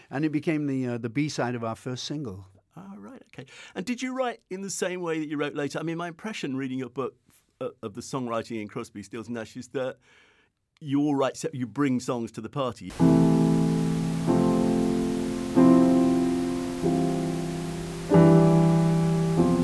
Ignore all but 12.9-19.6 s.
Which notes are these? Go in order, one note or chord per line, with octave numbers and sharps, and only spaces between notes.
C3 E3 A3
C3 F3 A3 C4
C3 F3 C4 E4
E3 G3 C4 F4
E3 G3 D4
E2 C3 F3 C4 F4